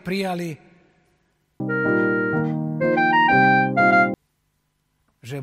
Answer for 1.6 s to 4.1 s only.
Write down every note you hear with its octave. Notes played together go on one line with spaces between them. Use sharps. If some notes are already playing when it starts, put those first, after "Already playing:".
Already playing: C3 G3 D#4
A#4
A#2 G3 D#4
D#3 A#3 D#4
F3 A#3 D#4 C5
G5
A#5
C3 G3 C4 D#4 G5
A#2 G3 C4 D#4 F5
F5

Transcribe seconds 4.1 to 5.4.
že